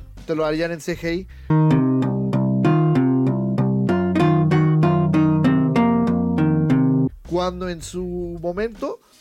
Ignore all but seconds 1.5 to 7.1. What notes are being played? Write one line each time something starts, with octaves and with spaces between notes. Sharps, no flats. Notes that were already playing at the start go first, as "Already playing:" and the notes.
Already playing: D#3 D#4
C3
C2
C2
D#3 F4
C3
C2
C2
F#2 F4
D#4
D#3 F4
D#3 F#4
F#2 F4
D#3 D#4
C3 C4
F2 A#3
F2
D#3
C3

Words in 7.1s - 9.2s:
cuando en su momento